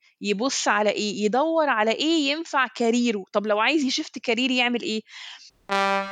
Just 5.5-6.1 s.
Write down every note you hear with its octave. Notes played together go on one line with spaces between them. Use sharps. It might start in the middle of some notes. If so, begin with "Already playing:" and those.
G3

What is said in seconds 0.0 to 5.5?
يبص على إيه يدور على إيه ينفع كاريره. طب لو عايز يشفت كارير يعمل إيه؟